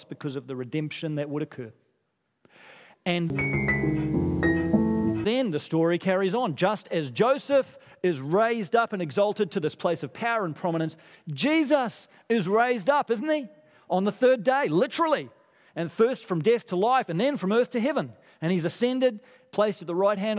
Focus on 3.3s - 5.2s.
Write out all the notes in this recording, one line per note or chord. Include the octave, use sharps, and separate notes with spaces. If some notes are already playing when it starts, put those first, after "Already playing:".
Already playing: C#3 G3
C#7
C#2 C7
B6
D#3
F2
E3 A#6
A3
A2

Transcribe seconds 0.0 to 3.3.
because of the redemption that would occur. And